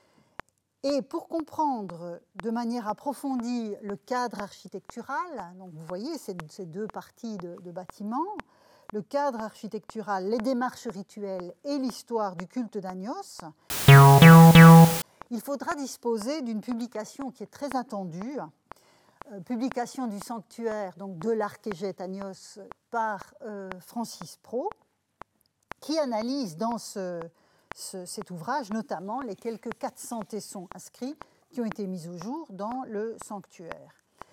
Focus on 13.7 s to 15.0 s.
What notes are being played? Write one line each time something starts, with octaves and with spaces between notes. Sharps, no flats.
C#3
E3
E3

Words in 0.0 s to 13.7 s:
Et pour comprendre de manière approfondie le cadre architectural, donc vous voyez ces, deux parties de, de bâtiments, le cadre architectural, les démarches rituelles et l'histoire du culte d'Agnos,